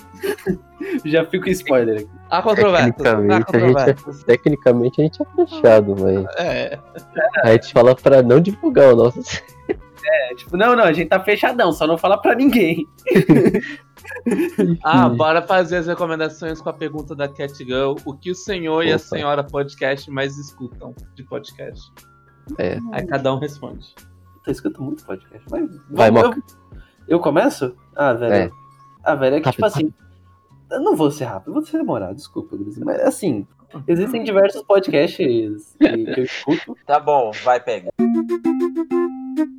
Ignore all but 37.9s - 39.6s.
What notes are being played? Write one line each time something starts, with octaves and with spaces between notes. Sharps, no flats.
A#3 F#4
E4
F4
C4 E4
F4
E4
C4 F4
D#4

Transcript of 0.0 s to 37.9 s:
já fica o spoiler aqui. Há controvérsias. Tecnicamente, a gente é, tecnicamente a gente é fechado, mas É. a gente fala pra não divulgar o nosso. É, tipo, não, não, a gente tá fechadão, só não fala pra ninguém. Ah, bora fazer as recomendações com a pergunta da Cat Girl. O que o senhor e a Opa. senhora podcast mais escutam de podcast? É. Aí cada um responde. Eu escuto muito podcast, mas. Vai, Moca. eu começo? Ah, velho. É. Ah, velho, é que Rápido, tipo assim. Eu não vou ser rápido, eu vou ser demorado, desculpa. Mas assim, existem diversos podcasts que, que eu escuto. Tá bom, vai, pega.